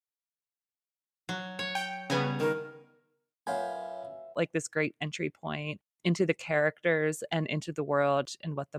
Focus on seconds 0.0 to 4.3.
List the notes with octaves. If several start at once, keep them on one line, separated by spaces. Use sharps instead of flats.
F#3
C#5
G5
C#3 G3 B3 G#5 A#5
D#3 A#4
F#2 F4 B4 C#5 E5 F#5 G#5 B5